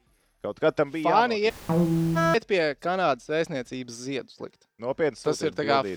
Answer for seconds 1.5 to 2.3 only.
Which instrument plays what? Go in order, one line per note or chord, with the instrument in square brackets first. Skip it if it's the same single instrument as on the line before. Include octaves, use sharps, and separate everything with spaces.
[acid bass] E3
F3
E3
[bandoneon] E4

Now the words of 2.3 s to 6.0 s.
iet pie Kanādas vēstniecības ziedus likt. Nopietns Tas ir kā